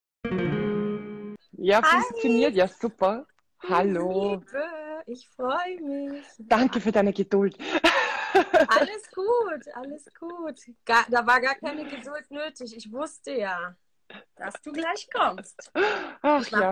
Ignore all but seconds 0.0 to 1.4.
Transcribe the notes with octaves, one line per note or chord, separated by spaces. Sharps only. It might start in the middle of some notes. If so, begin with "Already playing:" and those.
A#3
F#3
F3
D3
G#3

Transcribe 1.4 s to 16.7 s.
Ja, funktioniert ja super. Hallo. Liebe, ich freue mich. Danke für deine Geduld. Alles gut, alles gut. Gar, da war gar keine Geduld nötig. Ich wusste ja, dass du gleich kommst. Ach, ich war ja.